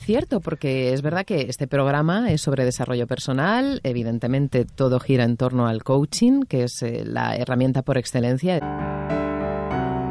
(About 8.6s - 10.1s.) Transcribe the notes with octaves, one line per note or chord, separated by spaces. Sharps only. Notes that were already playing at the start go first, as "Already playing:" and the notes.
Already playing: D2 D3 G3 F#5
D2 D3 G3
D2 D3 G3 E5
D2 D3 G3
C2 C3 F#3 F#5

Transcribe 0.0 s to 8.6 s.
Cierto, porque es verdad que este programa es sobre desarrollo personal. Evidentemente, todo gira en torno al coaching, que es eh, la herramienta por excelencia de